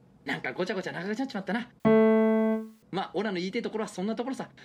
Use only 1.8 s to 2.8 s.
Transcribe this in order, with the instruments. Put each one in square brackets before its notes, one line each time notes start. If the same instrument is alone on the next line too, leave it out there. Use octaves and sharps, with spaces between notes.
[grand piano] A3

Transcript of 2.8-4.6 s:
まあ、オラの言いたいところはそんなところさ。